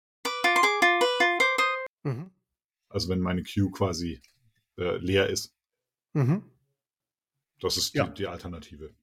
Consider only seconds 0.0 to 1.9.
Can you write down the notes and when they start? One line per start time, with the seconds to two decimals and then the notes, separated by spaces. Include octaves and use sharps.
0.25 B4 D6
0.44 F4 D6
0.56 C6
0.63 G#4 D6
0.82 F4
1.01 B4
1.20 F4
1.40 C5 D6
1.58 C5 D#6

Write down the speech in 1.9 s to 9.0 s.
Mhm. Also wenn meine Queue quasi äh, leer ist. Mhm. Das ist die, ja. die Alternative.